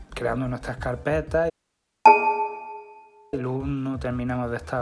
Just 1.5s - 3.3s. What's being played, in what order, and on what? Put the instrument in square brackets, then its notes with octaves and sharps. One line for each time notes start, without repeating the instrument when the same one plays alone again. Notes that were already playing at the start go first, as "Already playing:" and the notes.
[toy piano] G#4 A5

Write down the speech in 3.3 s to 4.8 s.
y luego no terminamos de estar